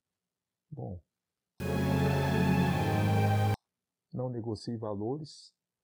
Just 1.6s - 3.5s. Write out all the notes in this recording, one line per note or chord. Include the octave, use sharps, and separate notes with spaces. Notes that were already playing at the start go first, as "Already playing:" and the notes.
Already playing: F2 C#3 F#3 A3 G#5
A5
G#2 D#3 G#3 G5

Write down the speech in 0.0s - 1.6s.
Bom,